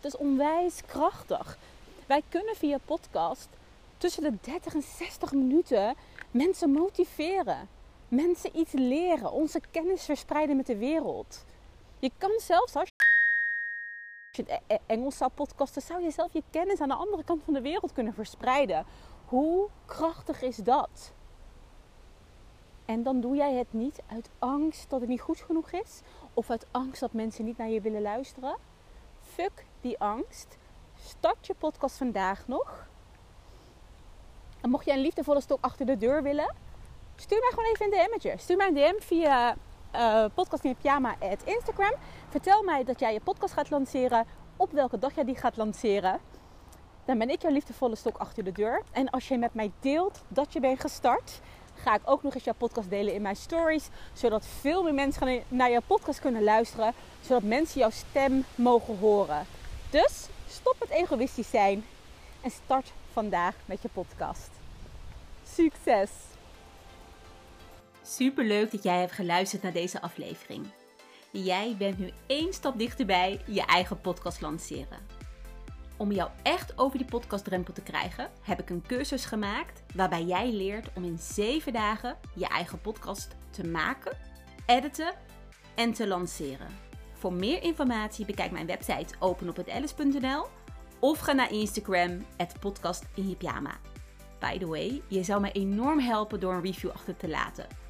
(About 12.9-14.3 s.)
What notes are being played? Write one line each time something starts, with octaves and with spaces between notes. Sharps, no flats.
G#6 A#6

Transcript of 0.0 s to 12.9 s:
is onwijs krachtig. Wij kunnen via podcast tussen de 30 en 60 minuten mensen motiveren mensen iets leren, onze kennis verspreiden met de wereld. Je kan zelfs, als